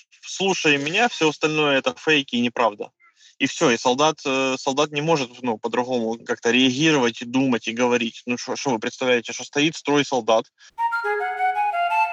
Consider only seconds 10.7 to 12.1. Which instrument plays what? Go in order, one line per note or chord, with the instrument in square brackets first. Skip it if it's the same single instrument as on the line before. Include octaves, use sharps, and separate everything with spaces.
[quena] A#5
F6
G#4
F#5
F#5
G#5
F5
A5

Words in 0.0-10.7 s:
слушая меня, все остальное это фейки и неправда и все, и солдат, э, солдат не может ну, по-другому как-то реагировать и думать и говорить. Ну что вы представляете, что стоит строй солдат,